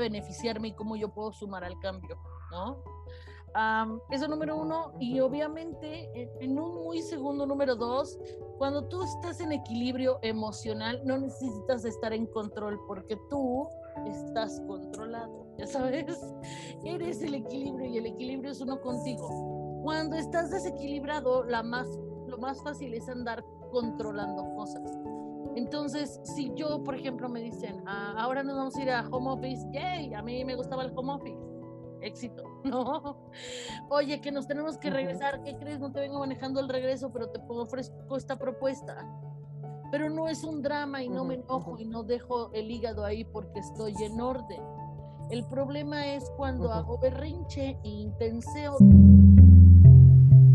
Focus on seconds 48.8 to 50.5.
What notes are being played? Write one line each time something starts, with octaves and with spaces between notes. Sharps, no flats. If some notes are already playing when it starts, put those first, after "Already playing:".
Already playing: C3 G3
F2
F2
C3
C3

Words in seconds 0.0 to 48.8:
beneficiarme y cómo yo puedo sumar al cambio? ¿No? Eso número uno, y obviamente en un muy segundo número dos, cuando tú estás en equilibrio emocional, no necesitas estar en control porque tú estás controlado, ya sabes, eres el equilibrio y el equilibrio es uno contigo. Cuando estás desequilibrado, la más, lo más fácil es andar controlando cosas. Entonces, si yo, por ejemplo, me dicen, ah, ahora nos vamos a ir a home office, yay, a mí me gustaba el home office, éxito, ¿no? Oye, que nos tenemos que regresar, ¿qué crees? No te vengo manejando el regreso, pero te ofrezco esta propuesta pero no es un drama y no me enojo y no dejo el hígado ahí porque estoy en orden. El problema es cuando hago berrinche e intenseo